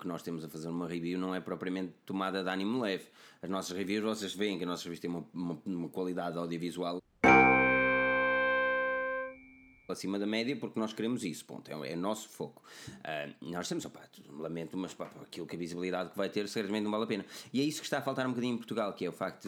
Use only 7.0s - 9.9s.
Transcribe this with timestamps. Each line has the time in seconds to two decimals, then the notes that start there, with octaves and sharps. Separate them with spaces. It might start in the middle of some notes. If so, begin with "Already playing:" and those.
7.24 C2 C4 G4 A#4 C5 C#7 D7